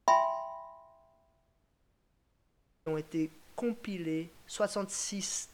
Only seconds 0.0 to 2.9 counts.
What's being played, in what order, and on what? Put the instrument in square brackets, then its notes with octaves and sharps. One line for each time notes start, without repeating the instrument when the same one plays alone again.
[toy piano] E5 G5 G#5 B5 C6